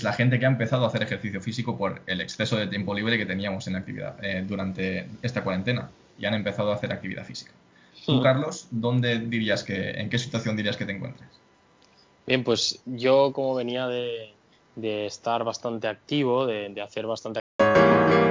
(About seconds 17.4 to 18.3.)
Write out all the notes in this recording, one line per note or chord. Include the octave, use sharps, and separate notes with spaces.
G#2 C#5
E3 G3 A#3 C#5
G#2
E3 G3 A#3